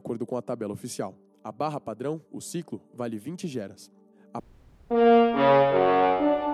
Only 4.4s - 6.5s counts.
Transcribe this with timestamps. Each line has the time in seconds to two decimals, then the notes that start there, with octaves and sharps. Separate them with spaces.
4.91 A#3
5.35 C#3
5.71 F#2
6.19 D4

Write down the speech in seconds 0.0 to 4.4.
acordo com a tabela oficial. A barra padrão, o ciclo, vale 20 geras. A